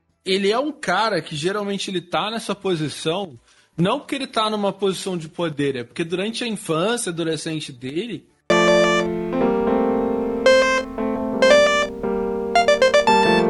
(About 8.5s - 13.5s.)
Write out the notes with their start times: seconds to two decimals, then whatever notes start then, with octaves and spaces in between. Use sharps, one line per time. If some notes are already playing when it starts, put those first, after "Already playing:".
Already playing: F3 A3 D5
9.33 C4
9.41 G3 A#3
9.67 A3 C4
10.46 C5
10.98 A3 C4
11.15 A3 C4
11.33 G3 A#3
11.42 C5
11.50 D5
12.03 G3 A#3
12.55 F5
12.68 D5
12.82 C5
12.94 D5
13.07 G3 A#3 A5
13.25 F3 A3